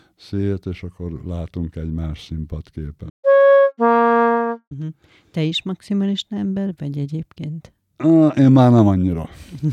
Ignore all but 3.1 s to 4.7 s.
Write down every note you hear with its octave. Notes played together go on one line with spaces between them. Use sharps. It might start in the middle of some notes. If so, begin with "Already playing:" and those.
C#5
A#3